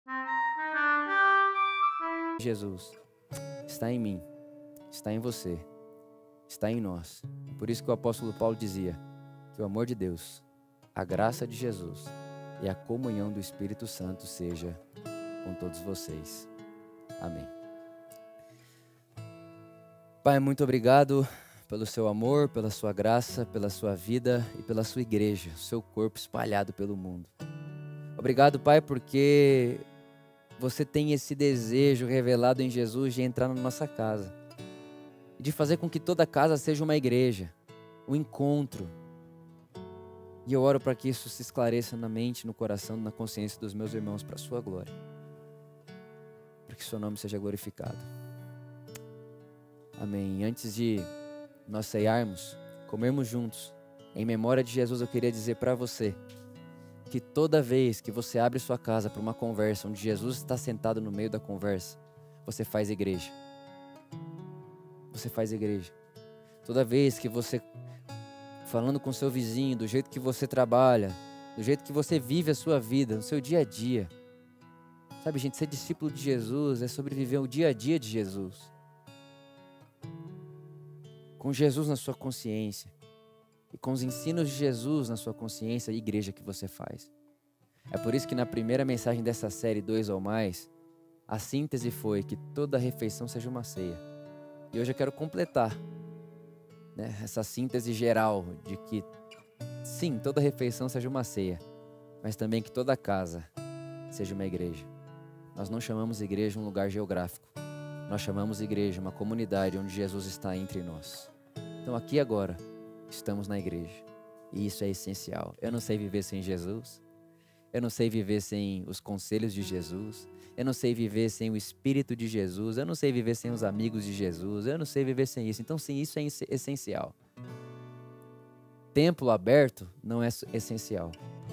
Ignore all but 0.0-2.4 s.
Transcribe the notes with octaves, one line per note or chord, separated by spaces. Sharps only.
C4
A#5
D#4
D4
G4
D6
E6
E4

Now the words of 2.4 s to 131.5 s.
Jesus está em mim, está em você, está em nós. Por isso que o apóstolo Paulo dizia que o amor de Deus, a graça de Jesus e a comunhão do Espírito Santo seja com todos vocês. Amém. Pai, muito obrigado pelo seu amor, pela sua graça, pela sua vida e pela sua igreja, seu corpo espalhado pelo mundo. Obrigado, Pai, porque você tem esse desejo revelado em Jesus de entrar na nossa casa de fazer com que toda casa seja uma igreja, um encontro. E eu oro para que isso se esclareça na mente, no coração, na consciência dos meus irmãos, para a sua glória. Que seu nome seja glorificado. Amém. Antes de nós ceiarmos, comermos juntos, em memória de Jesus, eu queria dizer para você que toda vez que você abre sua casa para uma conversa onde Jesus está sentado no meio da conversa, você faz igreja. Você faz igreja. Toda vez que você falando com seu vizinho, do jeito que você trabalha, do jeito que você vive a sua vida, no seu dia a dia. Sabe, gente, ser discípulo de Jesus é sobreviver o dia a dia de Jesus com Jesus na sua consciência e com os ensinos de Jesus na sua consciência e igreja que você faz. É por isso que na primeira mensagem dessa série, Dois ou Mais, a síntese foi que toda refeição seja uma ceia. E hoje eu quero completar né, essa síntese geral de que, sim, toda refeição seja uma ceia, mas também que toda casa seja uma igreja. Nós não chamamos igreja um lugar geográfico, nós chamamos igreja uma comunidade onde Jesus está entre nós. Então aqui agora estamos na igreja. E isso é essencial. Eu não sei viver sem Jesus. Eu não sei viver sem os conselhos de Jesus. Eu não sei viver sem o Espírito de Jesus. Eu não sei viver sem os amigos de Jesus. Eu não sei viver sem isso. Então, sim, isso é essencial. Templo aberto não é essencial.